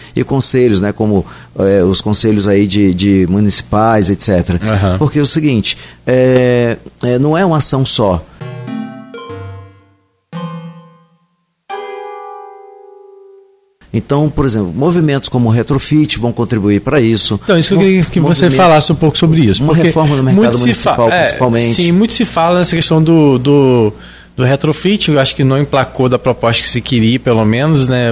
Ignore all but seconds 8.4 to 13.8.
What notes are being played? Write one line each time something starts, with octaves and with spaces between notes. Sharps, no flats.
B2 D#3
A3 C4
A#4 C6
G2
E3 F3 C6
G4 G#4 B4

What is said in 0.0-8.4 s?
e conselhos, né, como é, os conselhos aí de, de municipais, etc. Uhum. Porque é o seguinte, é, é, não é uma ação só.